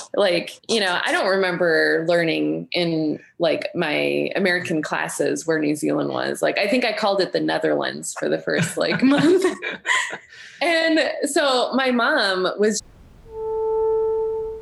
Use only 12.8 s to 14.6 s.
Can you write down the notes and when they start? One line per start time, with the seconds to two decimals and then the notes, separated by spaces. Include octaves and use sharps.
13.26 A4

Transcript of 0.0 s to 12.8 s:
Like, you know, I don't remember learning in like my American classes where New Zealand was. Like, I think I called it the Netherlands for the first like month. and so my mom was